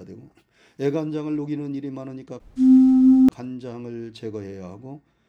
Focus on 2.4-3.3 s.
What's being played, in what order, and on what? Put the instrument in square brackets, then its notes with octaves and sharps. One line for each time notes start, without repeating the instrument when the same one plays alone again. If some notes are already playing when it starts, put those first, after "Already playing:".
[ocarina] C4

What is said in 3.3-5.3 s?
간장을 제거해야 하고,